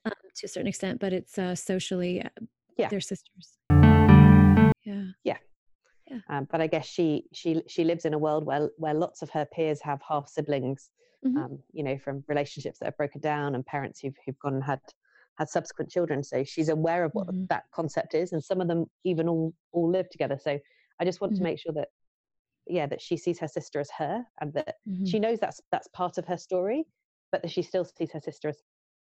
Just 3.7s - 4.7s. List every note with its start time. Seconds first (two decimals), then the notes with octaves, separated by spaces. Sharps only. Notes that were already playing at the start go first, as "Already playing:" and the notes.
Already playing: F2 D3
3.83 A3
4.08 F2 D3 G3
4.57 A3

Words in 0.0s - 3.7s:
Um, to a certain extent, but it's uh, socially, uh, yeah, they're sisters.